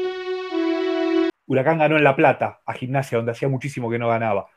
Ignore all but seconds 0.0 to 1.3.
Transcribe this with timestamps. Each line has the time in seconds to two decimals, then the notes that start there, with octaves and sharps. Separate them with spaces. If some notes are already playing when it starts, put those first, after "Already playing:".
Already playing: F#4
0.49 E4